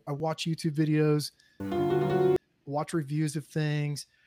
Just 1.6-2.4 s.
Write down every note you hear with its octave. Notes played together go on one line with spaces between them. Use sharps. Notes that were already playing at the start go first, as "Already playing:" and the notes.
Already playing: G2
F4
D3
F#4
F#3 F4
F#4